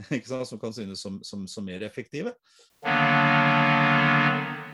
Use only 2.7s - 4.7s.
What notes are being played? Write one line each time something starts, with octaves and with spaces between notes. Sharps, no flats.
D3 D#3 F#3 A#3 B3 D4